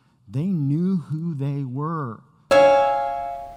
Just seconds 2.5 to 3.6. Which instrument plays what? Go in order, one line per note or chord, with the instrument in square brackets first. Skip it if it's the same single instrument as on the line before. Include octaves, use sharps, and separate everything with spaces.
[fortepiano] C#5 [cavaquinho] E5 F5 G#5